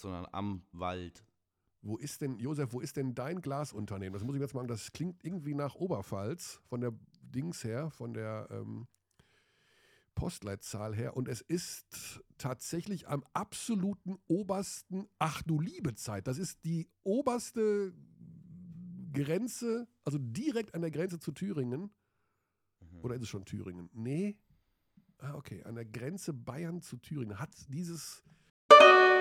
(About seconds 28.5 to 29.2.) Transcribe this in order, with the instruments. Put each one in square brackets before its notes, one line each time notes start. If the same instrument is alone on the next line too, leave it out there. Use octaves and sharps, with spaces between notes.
[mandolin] D5
[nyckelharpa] F#4 [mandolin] D#5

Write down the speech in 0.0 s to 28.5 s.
sondern am Wald. Wo ist denn, Josef, wo ist denn dein Glasunternehmen? Das muss ich jetzt mal sagen, das klingt irgendwie nach Oberpfalz, von der Dings her, von der ähm, Postleitzahl her. Und es ist tatsächlich am absoluten obersten, ach du liebe Zeit, das ist die oberste Grenze, also direkt an der Grenze zu Thüringen. Oder ist es schon Thüringen? Nee. Ah, okay, an der Grenze Bayern zu Thüringen. Hat dieses